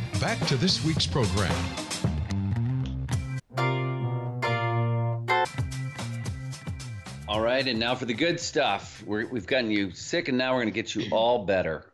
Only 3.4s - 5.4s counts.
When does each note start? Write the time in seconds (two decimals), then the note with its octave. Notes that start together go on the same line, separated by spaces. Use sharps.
3.56 C3 F4 A#4 D5 F5
3.99 B2
4.42 A#2 F4 A#4 D5 F5
5.28 F#4 A4 C5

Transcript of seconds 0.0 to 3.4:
back to this week's program.